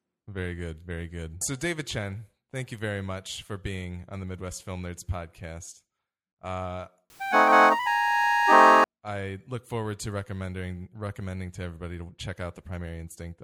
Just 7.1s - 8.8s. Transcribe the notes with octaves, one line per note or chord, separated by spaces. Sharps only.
G5
A3 C4 D#4 F#5 G#5
G5
F#5 G#5
A#5
B5
G#5 A#5
A3 C4 D#4 G4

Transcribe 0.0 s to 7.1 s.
Very good, very good. So, David Chen, thank you very much for being on the Midwest Film Nerds podcast. Uh,